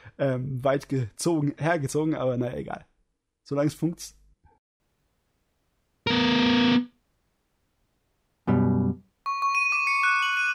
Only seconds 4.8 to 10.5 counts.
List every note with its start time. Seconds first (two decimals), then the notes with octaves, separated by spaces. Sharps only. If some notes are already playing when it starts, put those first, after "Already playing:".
6.07 B3 A#4
8.47 F#2 B2 G3
9.26 C#6
9.42 C#6
9.55 D#7
9.72 D6
9.87 C#7
10.03 F#6
10.23 F#7
10.37 D#7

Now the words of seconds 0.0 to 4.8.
ähm, weit gezogen, hergezogen, aber naja, egal. Solange es funkt.